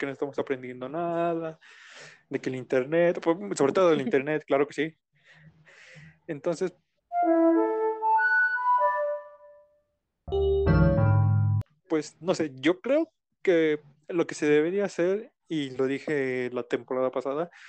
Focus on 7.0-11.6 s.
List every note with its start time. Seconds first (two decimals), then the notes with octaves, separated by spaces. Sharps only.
7.11 F5
7.24 E4
7.54 A4
8.01 A5
8.17 F#6
8.56 B5
8.79 D5
10.28 D2 G4
10.66 B1 F#2 D3 E3 G#3 C#5
10.97 G#2 D3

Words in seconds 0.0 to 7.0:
que no estamos aprendiendo nada, de que el internet, pues, sobre todo el internet, claro que sí. Entonces,